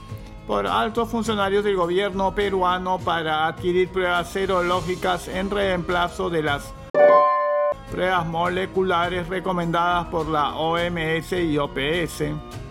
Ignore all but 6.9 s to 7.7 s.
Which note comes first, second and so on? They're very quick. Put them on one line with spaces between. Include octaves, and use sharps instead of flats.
D5 F#5 C#6 C6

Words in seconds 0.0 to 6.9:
por altos funcionarios del gobierno peruano para adquirir pruebas serológicas en reemplazo de las